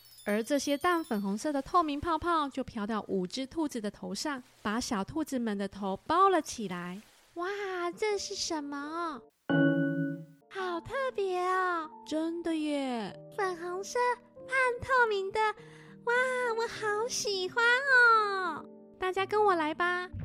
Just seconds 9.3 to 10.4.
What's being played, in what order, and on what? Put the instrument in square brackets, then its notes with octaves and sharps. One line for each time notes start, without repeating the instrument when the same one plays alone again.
[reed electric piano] D#3 E3 C#4 F#6